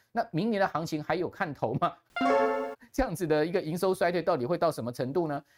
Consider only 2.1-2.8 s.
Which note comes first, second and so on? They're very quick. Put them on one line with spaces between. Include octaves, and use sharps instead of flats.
F5 C4 C#5 A4